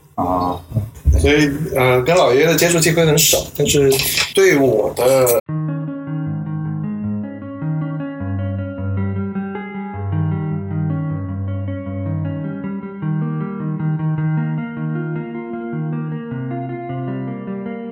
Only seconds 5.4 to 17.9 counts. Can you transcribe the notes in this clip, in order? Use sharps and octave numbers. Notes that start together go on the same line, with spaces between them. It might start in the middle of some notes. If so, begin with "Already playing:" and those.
D#3
C#4
C#4
D#3
G#2
D#3
G#2
G#3
G#2
C#4
C#4
D#3
C#4
C#4
G2
C#4
C#4
G2
G3
G3
G3
G#4
G3
G2
D#3
G3
G2
D#3
C#4
G2
G2
C#4
C#4
G2
D#3
C#4
G3
G3
G3
D#3
A#3
G3
D#3
D#3
D#3
D#3
A#3
A#3
D#3
F4
A#3
F4
A#3
D#3
A#3
A#3
C3
F4
F4
C3
G3
A#3
G3
A#3